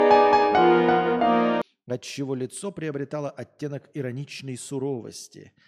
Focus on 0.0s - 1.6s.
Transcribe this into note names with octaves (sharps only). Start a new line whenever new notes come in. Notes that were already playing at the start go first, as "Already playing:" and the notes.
Already playing: B3 D#4 G#4 D5 G#5
G#5
G#5
F3 B3 F4 A#4 F#5
F#5
F3 A#3 D#4 A#4 D5 F5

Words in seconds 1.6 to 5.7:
отчего лицо приобретало оттенок ироничной суровости.